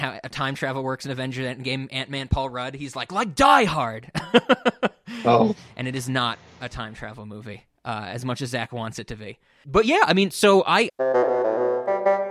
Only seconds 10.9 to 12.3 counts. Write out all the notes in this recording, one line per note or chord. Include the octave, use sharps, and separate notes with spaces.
C3
B2
C3
B2
A2
B2
G3
G3